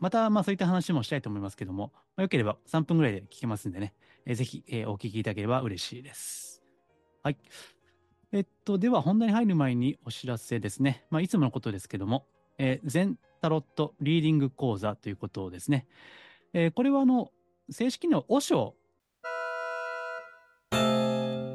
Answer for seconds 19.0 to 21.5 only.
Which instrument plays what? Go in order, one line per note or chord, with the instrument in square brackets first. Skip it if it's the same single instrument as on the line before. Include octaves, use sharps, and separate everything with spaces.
[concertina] B4 E5 F6
[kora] C3 [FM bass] A3 [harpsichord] D#5 F5 A5 [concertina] G#5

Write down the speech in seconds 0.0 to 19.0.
また、まあそういった話もしたいと思いますけども、まあ、よければ3分ぐらいで聞けますんでね、えー、ぜひ、えー、お聞きいただければ嬉しいです。はい。えっと、では本題に入る前にお知らせですね。まあ、いつものことですけども、えー、全タロットリーディング講座ということですね。えー、これはあの、正式には和尚